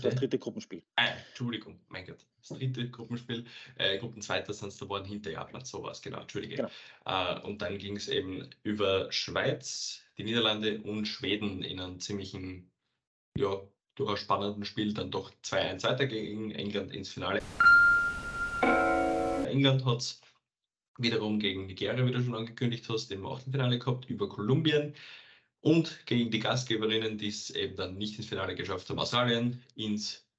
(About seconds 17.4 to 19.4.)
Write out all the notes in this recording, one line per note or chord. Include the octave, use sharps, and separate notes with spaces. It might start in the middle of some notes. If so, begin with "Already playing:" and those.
F6
C#4 E4 A#4 C5 F#5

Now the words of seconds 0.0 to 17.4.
Das dritte Gruppenspiel. Ah, Entschuldigung, mein Gott. Das dritte Gruppenspiel. Äh, Gruppenzweiter sind es geworden hinter Japan, sowas, genau, Entschuldige. Genau. Äh, und dann ging es eben über Schweiz, die Niederlande und Schweden in einem ziemlichen, ja, durchaus spannenden Spiel dann doch 2-1 weiter gegen England ins Finale.